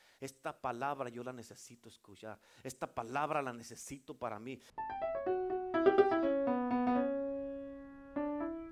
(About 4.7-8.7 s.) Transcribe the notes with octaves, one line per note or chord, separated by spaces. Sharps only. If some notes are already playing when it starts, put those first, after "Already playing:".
A5
G5
E5
C#5
F#4
F#4
E4
G4
G4
E4
C#4
B3
B3
B3
C#4
D4
E4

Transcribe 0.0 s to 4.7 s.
Esta palabra yo la necesito escuchar. Esta palabra la necesito para mí.